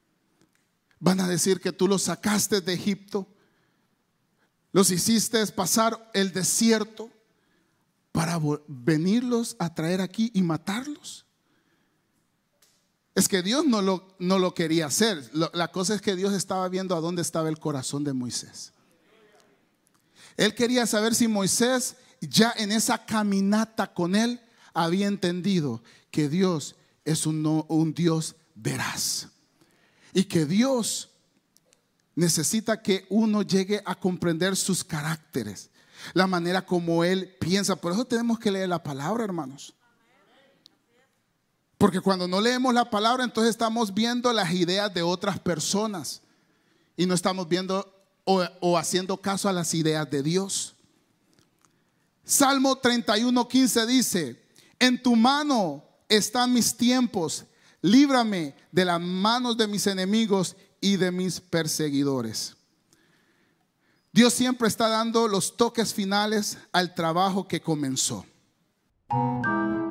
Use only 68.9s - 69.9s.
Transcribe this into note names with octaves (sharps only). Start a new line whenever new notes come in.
C3 B3 G#5 A#5
G#3 E4 A#5 D6 G6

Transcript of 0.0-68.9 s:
Van a decir que tú los sacaste de Egipto, los hiciste pasar el desierto, para venirlos a traer aquí y matarlos. Es que Dios no lo, no lo quería hacer. la cosa es que Dios estaba viendo a dónde estaba el corazón de Moisés. Él quería saber si Moisés ya en esa caminata con él había entendido que Dios es un, un Dios veraz. Y que Dios necesita que uno llegue a comprender sus caracteres la manera como Él piensa. Por eso tenemos que leer la palabra, hermanos. Porque cuando no leemos la palabra, entonces estamos viendo las ideas de otras personas y no estamos viendo o, haciendo caso a las ideas de Dios. Salmo 31, 15 dice, en tu mano están mis tiempos, líbrame de las manos de mis enemigos y de mis perseguidores. Dios siempre está dando los toques finales al trabajo que comenzó.